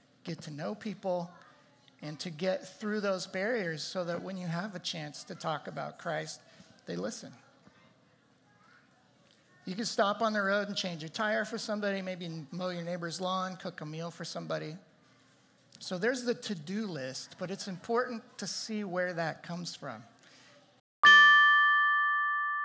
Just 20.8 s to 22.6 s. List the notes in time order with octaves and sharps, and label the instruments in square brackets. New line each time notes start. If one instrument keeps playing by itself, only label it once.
[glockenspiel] D6 A6 G7